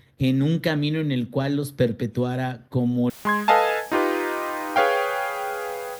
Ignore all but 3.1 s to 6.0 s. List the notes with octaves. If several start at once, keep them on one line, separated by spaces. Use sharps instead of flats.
G#3 C6 G#6
A4 B4 D#5 F5 G#5 A5
D#4 F4 G4 B4
G#4 B4 C#5 F5 G5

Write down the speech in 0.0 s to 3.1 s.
en un camino en el cual los perpetuara como